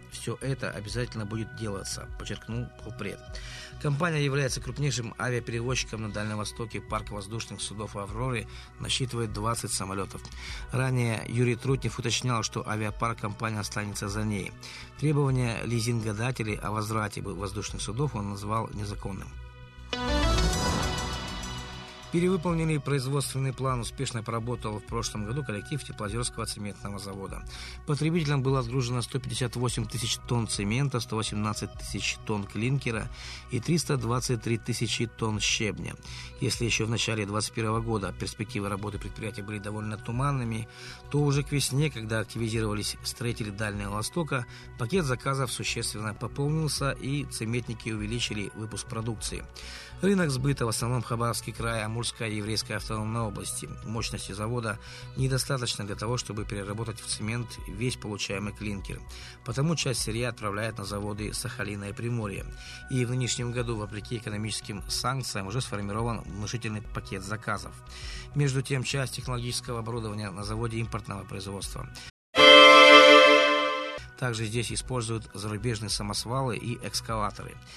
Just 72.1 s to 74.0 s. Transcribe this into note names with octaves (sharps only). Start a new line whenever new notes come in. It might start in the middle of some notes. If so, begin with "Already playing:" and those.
D4 A4 C5 E5